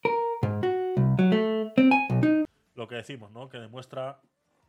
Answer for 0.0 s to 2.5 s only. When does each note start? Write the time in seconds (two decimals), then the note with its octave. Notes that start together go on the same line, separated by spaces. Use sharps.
0.05 A#4
0.43 G#2
0.63 F#4
0.97 C2
1.19 F#3
1.32 A3
1.78 C4
1.91 G#5
2.10 B1
2.23 D#4